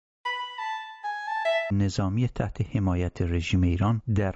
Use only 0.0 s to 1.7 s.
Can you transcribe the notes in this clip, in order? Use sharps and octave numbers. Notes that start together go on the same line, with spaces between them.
B5
A5
G#5
A5
E5